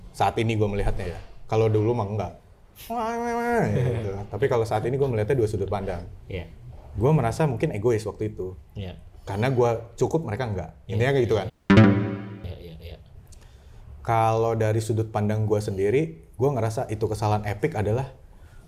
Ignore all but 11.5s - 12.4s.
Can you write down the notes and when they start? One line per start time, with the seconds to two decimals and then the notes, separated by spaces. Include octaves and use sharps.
11.70 G2
11.77 A2
11.84 G2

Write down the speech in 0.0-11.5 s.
Saat ini gue melihatnya ya. Kalau dulu mah enggak. Gitu. Tapi kalau saat ini gue melihatnya dua sudut pandang. Iya. Gue merasa mungkin egois waktu itu. Iya. Karena gue cukup, mereka enggak. Intinya kayak gitu kan.